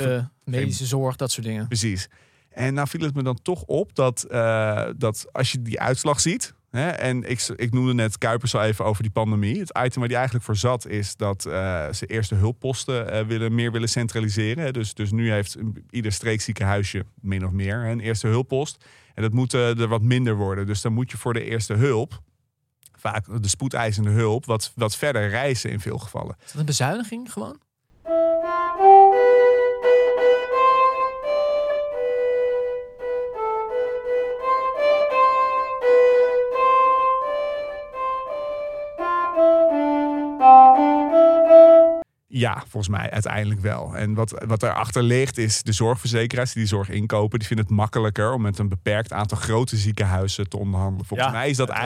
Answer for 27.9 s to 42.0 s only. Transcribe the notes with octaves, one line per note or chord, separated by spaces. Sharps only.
E4
F4
G4
B4
B4
B4
C5
D5
B4
B4
A4
B4
B4
C5
D5
C5
B4
C5
D5
C5
D5
F4
E4
D4
C4
D4
E4
E4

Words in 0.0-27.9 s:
Dus, medische zorg, dat soort dingen. Precies. En nou viel het me dan toch op dat, dat als je die uitslag ziet. En ik, ik noemde net Kuipers al even over die pandemie. Het item waar die eigenlijk voor zat is dat eh, ze eerst de hulpposten eh, willen, meer willen centraliseren. Dus, dus nu heeft ieder streekziekenhuisje min of meer een eerste hulppost. En dat moet eh, er wat minder worden. Dus dan moet je voor de eerste hulp, vaak de spoedeisende hulp, wat, wat verder reizen in veel gevallen. Is dat een bezuiniging gewoon?